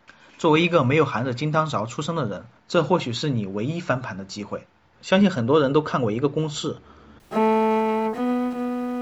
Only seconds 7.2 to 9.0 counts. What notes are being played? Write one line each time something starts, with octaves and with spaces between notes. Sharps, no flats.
A3
B3
B3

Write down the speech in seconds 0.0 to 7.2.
作为一个没有含着金汤勺出生的人，这或许是你唯一翻盘的机会。相信很多人都看过一个公式：